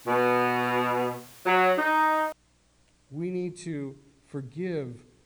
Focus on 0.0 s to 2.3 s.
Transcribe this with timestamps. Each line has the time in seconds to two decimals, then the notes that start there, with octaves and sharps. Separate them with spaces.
0.07 B2
1.46 F#3
1.78 D#4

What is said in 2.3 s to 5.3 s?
We need to forgive